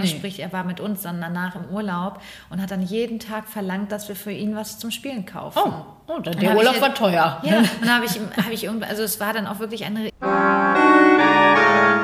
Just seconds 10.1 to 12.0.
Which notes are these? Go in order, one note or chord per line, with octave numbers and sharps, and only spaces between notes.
F3 G3 C4 C#4
D4 D#4 F#4
D3 G#3 D5 G#5 A#5
A2 G#3 C#5 D#5 F5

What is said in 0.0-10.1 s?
Nee. Sprich, er war mit uns dann danach im Urlaub und hat dann jeden Tag verlangt, dass wir für ihn was zum Spielen kaufen. Oh. Oh, der, der Urlaub halt, war teuer. Ja, und dann habe ich, hab ich irgendwie, also es war dann auch wirklich ein